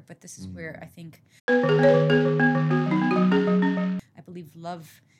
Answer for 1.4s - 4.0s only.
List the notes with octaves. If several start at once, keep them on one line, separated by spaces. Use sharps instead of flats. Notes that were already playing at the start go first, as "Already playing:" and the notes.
B3 B4
D#3
G#4
B3 C#5
B4
D#3
B3 G#4
D#3
B3
D#3
B3 F#4
F#3
D#4
B3
F#4
F#3
C#4 G#4
F#3
C#4
F#3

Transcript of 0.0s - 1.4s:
But this is where I think